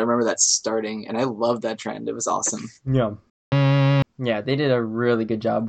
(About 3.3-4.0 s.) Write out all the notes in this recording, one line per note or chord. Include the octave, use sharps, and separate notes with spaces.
C#3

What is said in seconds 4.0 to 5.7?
yeah, they did a really good job